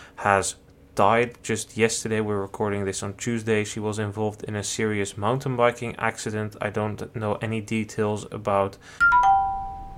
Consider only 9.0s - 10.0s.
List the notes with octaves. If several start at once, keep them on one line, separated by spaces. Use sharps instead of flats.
F6
B5
G5